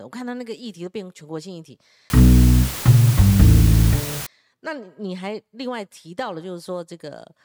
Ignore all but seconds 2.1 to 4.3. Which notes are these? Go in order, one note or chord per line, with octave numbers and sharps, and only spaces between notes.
B1 F#3
A#2 C#3
A1 G2
A1 D#2
D3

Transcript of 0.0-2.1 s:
我看到那个议题都变成全国性议题。